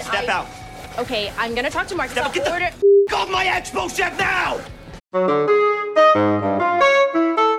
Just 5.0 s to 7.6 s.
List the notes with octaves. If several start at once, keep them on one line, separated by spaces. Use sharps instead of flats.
F#3
D3
G#4
D#5
G#2
G2
F4
C#5
E4
A4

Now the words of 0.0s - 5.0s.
Step I, out. Okay, I'm gonna talk to Marcus. Step I'll out. Get the f- off my expo chef now!